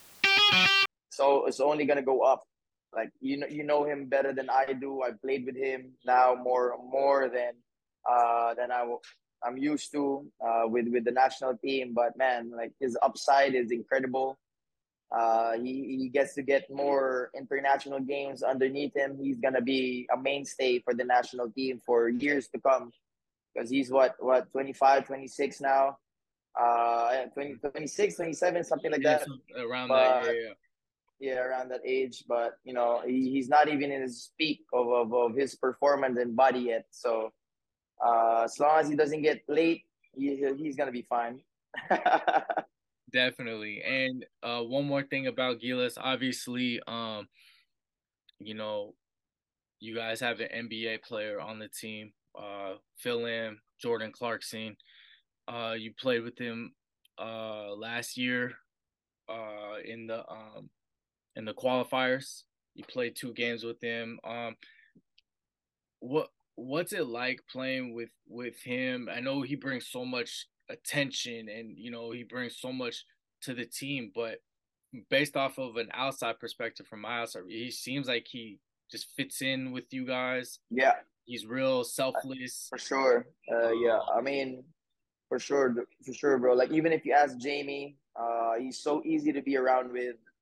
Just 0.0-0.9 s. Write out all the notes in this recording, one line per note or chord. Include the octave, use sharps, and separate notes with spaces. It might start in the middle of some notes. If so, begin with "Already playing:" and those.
G4
G#4
F#3
G4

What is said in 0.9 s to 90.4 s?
so it's only gonna go up. Like you know, you know him better than I do. I played with him now more more than uh than I I'm used to uh, with with the national team. But man, like his upside is incredible. Uh, he he gets to get more international games underneath him. He's gonna be a mainstay for the national team for years to come because he's what what 25, 26 now. Uh, 20, 26, 27, something like that. Around but, that, yeah, yeah. Yeah, around that age, but you know he, he's not even in his peak of, of, of his performance and body yet. So uh, as long as he doesn't get late, he, he's gonna be fine. Definitely. And uh, one more thing about Gilas, obviously, um, you know, you guys have an NBA player on the team, uh, Fil-Am, Jordan Clarkson. Uh, you played with him uh last year uh in the um in the qualifiers. You played two games with him. Um what what's it like playing with with him? I know he brings so much attention and you know he brings so much to the team, but based off of an outside perspective from my outside, he seems like he just fits in with you guys. Yeah, he's real selfless. For sure. Uh, yeah, I mean, for sure, for sure, bro. Like even if you ask Jamie, uh, he's so easy to be around with.